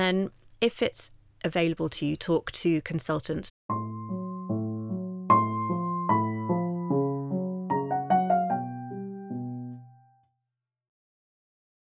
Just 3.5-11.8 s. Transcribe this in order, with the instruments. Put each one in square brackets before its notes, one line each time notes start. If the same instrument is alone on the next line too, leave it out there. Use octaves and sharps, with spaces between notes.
[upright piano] A2 C6
F#3
A2
F#3
A2 C6
F3
A2 B5
F3
C#3
F#3
C#3 A#5
F#5
F#3 F#5
F5
B2 G5
G3
B2